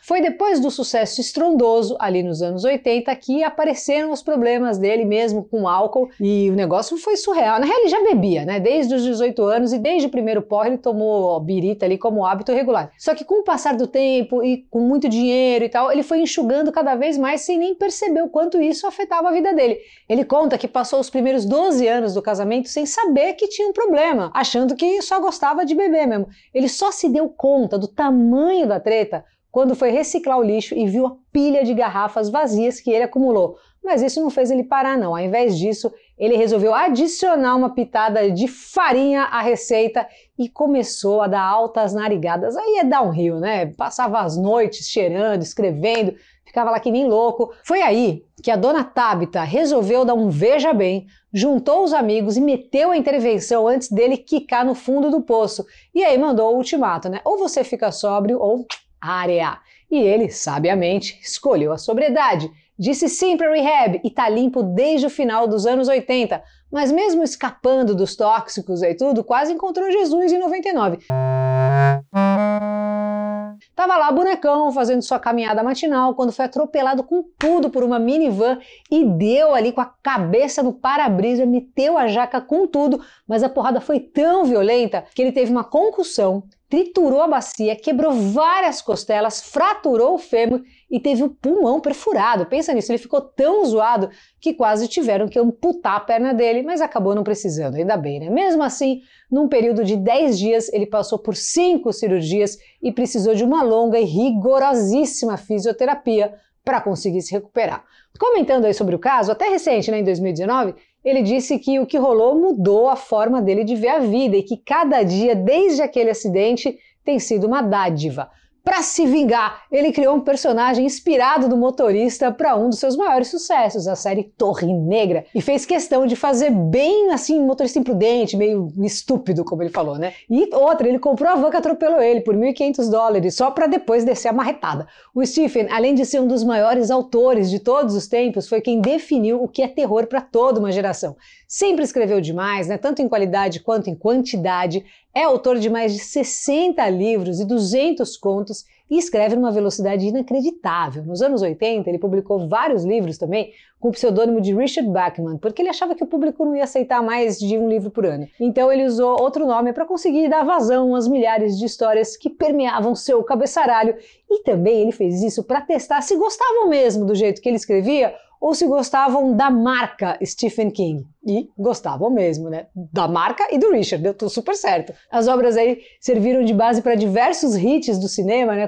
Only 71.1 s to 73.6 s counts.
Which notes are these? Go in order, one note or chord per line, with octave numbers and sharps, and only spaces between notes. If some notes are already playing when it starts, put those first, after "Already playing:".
Already playing: C3
C#3
G3
G#3
G#3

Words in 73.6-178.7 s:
Tava lá bonecão fazendo sua caminhada matinal quando foi atropelado com tudo por uma minivan e deu ali com a cabeça no para-brisa, meteu a jaca com tudo, mas a porrada foi tão violenta que ele teve uma concussão, triturou a bacia, quebrou várias costelas, fraturou o fêmur e teve o pulmão perfurado. Pensa nisso, ele ficou tão zoado que quase tiveram que amputar a perna dele, mas acabou não precisando, ainda bem, né? Mesmo assim, num período de 10 dias, ele passou por cinco cirurgias e precisou de uma longa e rigorosíssima fisioterapia para conseguir se recuperar. Comentando aí sobre o caso, até recente, né, em 2019, ele disse que o que rolou mudou a forma dele de ver a vida e que cada dia, desde aquele acidente, tem sido uma dádiva. Para se vingar, ele criou um personagem inspirado do motorista para um dos seus maiores sucessos, a série Torre Negra, e fez questão de fazer bem assim, motorista imprudente, meio estúpido, como ele falou, né? E outra, ele comprou a van que atropelou ele por 1.500 dólares só para depois descer a marretada. O Stephen, além de ser um dos maiores autores de todos os tempos, foi quem definiu o que é terror para toda uma geração. Sempre escreveu demais, né? Tanto em qualidade quanto em quantidade. É autor de mais de 60 livros e 200 contos e escreve numa velocidade inacreditável. Nos anos 80, ele publicou vários livros também com o pseudônimo de Richard Bachman, porque ele achava que o público não ia aceitar mais de um livro por ano. Então ele usou outro nome para conseguir dar vazão às milhares de histórias que permeavam seu cabeçalho e também ele fez isso para testar se gostavam mesmo do jeito que ele escrevia ou se gostavam da marca Stephen King. E gostavam mesmo, né? Da marca e do Richard, deu tudo super certo. As obras aí serviram de base para diversos hits do cinema, né?